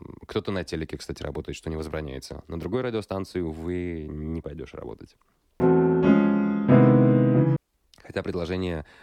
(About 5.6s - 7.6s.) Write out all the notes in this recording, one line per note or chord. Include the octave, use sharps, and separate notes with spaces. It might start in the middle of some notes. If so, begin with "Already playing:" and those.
Already playing: E2 B2 F#3 A3 C4
F3 G#3 C#4
C3 D#3 G#3 B3 E4
C#3 E3